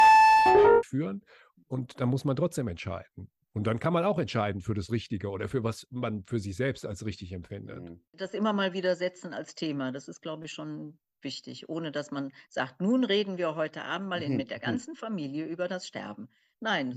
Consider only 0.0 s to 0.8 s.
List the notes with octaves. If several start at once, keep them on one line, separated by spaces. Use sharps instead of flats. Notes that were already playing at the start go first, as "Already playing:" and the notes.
Already playing: A5
F#4
G#4
A#4